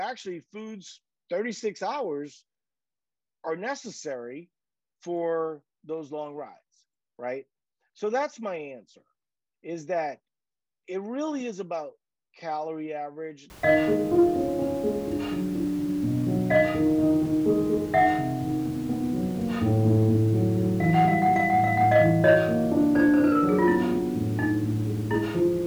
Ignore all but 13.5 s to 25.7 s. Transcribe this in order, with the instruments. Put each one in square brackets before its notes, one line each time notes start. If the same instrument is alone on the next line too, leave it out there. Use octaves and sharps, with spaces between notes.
[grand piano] D#3 [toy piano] D#5 F5
[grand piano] G#3
F4
C#4
C#4
G#3
D4
F#3
D4
F#3
B2
F#3
[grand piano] D#3 [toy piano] D#5 F5
[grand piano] D#3
D#3
D#3
G#3
G#3
[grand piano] D#3 [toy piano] E5 F#5
[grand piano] C3
D#3
B3
B3
F#3
A#3
A2
A2
A2
F#3
F#3
[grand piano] E3 [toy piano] F5
[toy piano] F#5
[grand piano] G3 [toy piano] F5
[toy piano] F#5
[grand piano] G3
[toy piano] F5
[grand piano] A2 [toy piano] F#5
[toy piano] F5
[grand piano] A2 [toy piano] F#5
[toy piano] D#5 F5
[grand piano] E3
[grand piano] F#4 [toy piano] C#5 D#5
[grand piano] A#3
D4
[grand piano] D4 [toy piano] C5 D5
[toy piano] C5
[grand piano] D4 [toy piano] B4
[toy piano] A#4
[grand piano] F#3
[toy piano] G#4
F4
[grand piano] B3 [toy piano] E4
[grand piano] B3
A2
[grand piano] A2 [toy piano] D#4
[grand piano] A2
G#3
[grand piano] G#3 [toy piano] E4
[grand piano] F3